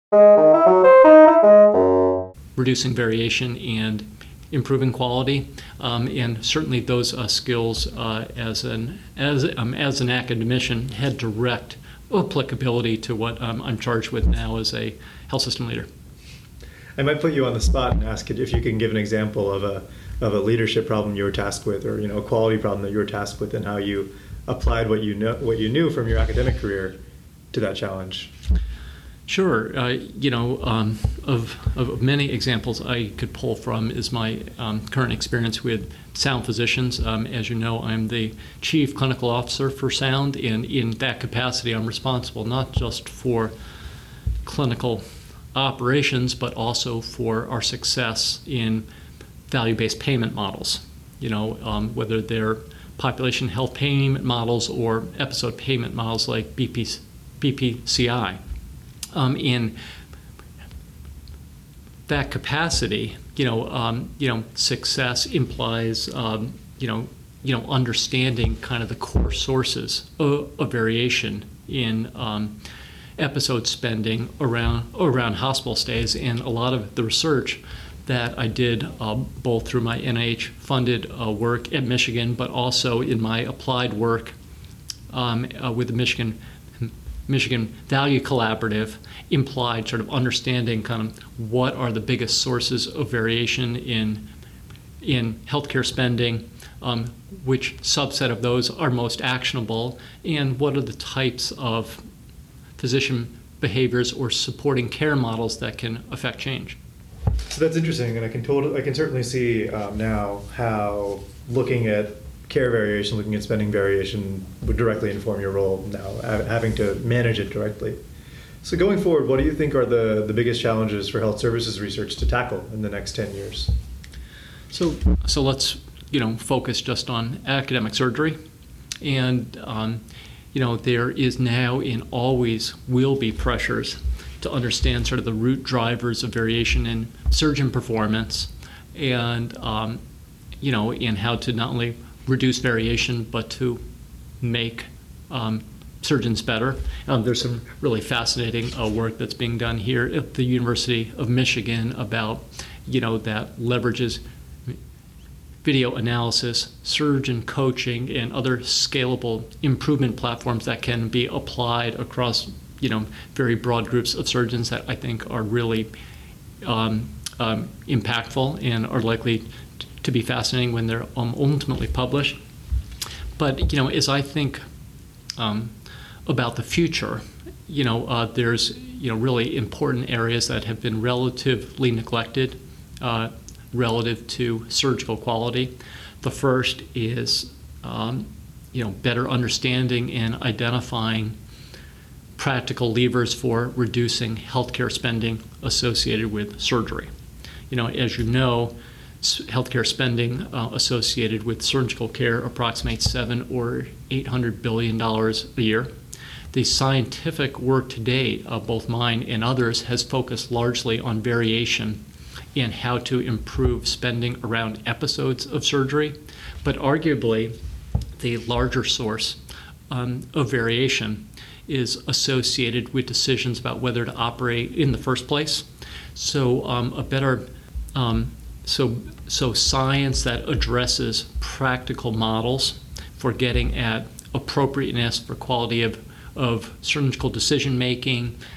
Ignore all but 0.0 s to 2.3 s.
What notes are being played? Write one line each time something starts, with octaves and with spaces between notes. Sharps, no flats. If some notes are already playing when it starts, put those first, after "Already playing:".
G#3
D#3
E4
F#3
C5
D#4
E4
G#3
F#2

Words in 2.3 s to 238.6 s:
reducing variation and improving quality. Um, and certainly, those uh, skills uh, as an as um, as an academician had direct applicability to what um, I'm charged with now as a health system leader. I might put you on the spot and ask if you can give an example of a of a leadership problem you were tasked with, or you know, a quality problem that you were tasked with, and how you applied what you know what you knew from your academic career to that challenge. Sure. Uh, you know, um, of, of many examples I could pull from is my um, current experience with Sound Physicians. Um, as you know, I'm the chief clinical officer for Sound, and in that capacity, I'm responsible not just for clinical operations, but also for our success in value-based payment models. You know, um, whether they're population health payment models or episode payment models like BP, BPCI um, in that capacity, you know, um, you know, success implies, um, you know, you know, understanding kind of the core sources of, of variation in um, episode spending around around hospital stays, and a lot of the research that I did uh, both through my NIH-funded uh, work at Michigan, but also in my applied work um, uh, with the Michigan Michigan Value Collaborative implied sort of understanding kind of what are the biggest sources of variation in in healthcare spending, um, which subset of those are most actionable, and what are the types of physician behaviors or supporting care models that can affect change. So that's interesting, and I can totally, I can certainly see um, now how looking at care variation, looking at spending variation would directly inform your role now, having to manage it directly. So going forward, what do you think are the, the biggest challenges for health services research to tackle in the next 10 years? So, so let's you know focus just on academic surgery, and um, you know there is now and always will be pressures to understand sort of the root drivers of variation in surgeon performance, and um, you know in how to not only reduce variation, but to make um, surgeons better. Um, there's some really fascinating uh, work that's being done here at the University of Michigan about, you know, that leverages video analysis, surgeon coaching, and other scalable improvement platforms that can be applied across, you know, very broad groups of surgeons that I think are really um, um, impactful and are likely to be fascinating when they're um, ultimately published. But you know, as I think um, about the future, you know, uh, there's you know really important areas that have been relatively neglected uh, relative to surgical quality. The first is um, you know better understanding and identifying practical levers for reducing healthcare spending associated with surgery. You know, as you know, healthcare spending uh, associated with surgical care approximates seven or eight hundred billion dollars a year. The scientific work to date, uh, both mine and others, has focused largely on variation in how to improve spending around episodes of surgery. But arguably, the larger source um, of variation is associated with decisions about whether to operate in the first place. So, um, a better um, so, so science that addresses practical models for getting at appropriateness for quality of, of surgical decision making